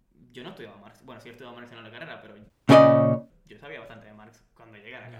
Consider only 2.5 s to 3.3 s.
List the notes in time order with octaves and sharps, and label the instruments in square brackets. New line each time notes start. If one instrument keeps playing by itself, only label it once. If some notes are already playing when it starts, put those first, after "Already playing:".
[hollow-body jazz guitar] A#2 C#3 C#4 G#4 D5 D#5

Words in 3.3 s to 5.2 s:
yo sabía bastante de Marx cuando llegué a la Ya.